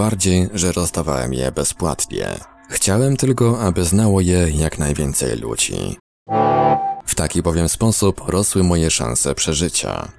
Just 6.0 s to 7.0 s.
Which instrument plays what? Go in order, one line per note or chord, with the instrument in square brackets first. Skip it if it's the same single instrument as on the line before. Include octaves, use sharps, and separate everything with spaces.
[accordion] D2 A2 E3 [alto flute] G5